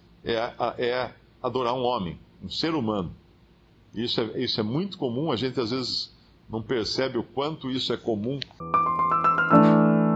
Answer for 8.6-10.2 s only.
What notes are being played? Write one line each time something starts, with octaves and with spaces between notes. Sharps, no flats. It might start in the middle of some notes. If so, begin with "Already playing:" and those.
Already playing: E2 D6
D6
C6
C6
E6
E6
F6
E3 A3 D4 E6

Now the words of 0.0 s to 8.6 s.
é, é adorar um homem, um ser humano. Isso é, isso é muito comum, a gente às vezes não percebe o quanto isso é comum